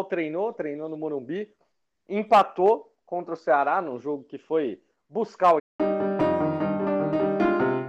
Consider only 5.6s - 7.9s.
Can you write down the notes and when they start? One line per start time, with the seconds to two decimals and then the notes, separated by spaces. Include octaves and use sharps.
5.80 G3 D#4
6.00 G3
6.19 F2 D#4
6.40 D#3
6.60 G2 D#4
6.80 G3
6.87 D4
7.00 D#3
7.13 D#4
7.20 G3
7.39 G#3 F4
7.60 C3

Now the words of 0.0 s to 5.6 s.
treinou, treinou no Morumbi, empatou contra o Ceará num jogo que foi buscar o